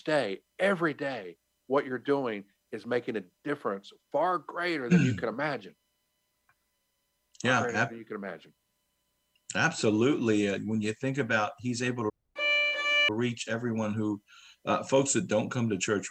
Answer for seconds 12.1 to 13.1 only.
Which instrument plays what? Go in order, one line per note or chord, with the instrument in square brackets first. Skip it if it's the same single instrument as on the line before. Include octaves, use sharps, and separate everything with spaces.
[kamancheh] D5
D5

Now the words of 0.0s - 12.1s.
day, every day, what you're doing is making a difference far greater than you can imagine. Yeah, ab- you can imagine. Absolutely. Uh, when you think about, he's able to